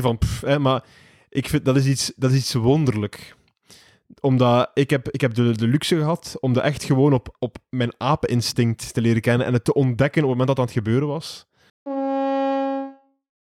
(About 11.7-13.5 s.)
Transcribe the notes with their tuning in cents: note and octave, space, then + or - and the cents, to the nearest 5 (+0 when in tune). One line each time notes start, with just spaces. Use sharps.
C#4 -35